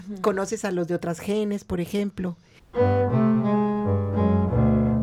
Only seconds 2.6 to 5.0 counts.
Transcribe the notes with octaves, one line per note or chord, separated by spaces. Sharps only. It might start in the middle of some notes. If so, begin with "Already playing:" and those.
G2 B3
C3 A3
G#3
G2
F#2 G#3
D2 B2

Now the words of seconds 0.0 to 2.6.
Conoces a los de otras genes, por ejemplo,